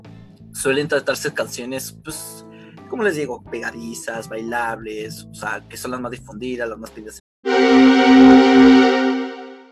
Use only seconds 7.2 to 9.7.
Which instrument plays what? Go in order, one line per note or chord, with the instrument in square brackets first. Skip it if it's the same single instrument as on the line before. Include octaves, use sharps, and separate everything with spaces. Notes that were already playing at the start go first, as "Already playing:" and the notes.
[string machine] C4 G4 A#4 F#5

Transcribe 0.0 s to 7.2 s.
suelen tratarse canciones, pues, como les digo, pegadizas, bailables, o sea, que son las más difundidas, las más pedidas